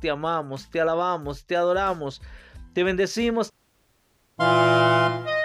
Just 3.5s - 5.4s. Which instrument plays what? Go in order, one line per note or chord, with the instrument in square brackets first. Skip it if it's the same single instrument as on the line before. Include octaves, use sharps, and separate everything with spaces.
[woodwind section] A#2 [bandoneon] E3 F5 C6
[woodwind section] D#5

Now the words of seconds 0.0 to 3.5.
te amamos, te alabamos, te adoramos, te bendecimos,